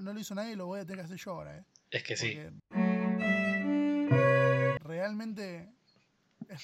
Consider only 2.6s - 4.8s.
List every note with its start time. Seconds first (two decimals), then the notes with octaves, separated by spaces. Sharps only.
2.72 F#3 A3
3.20 G3 E5
3.62 D4
4.11 C3 B4 C#5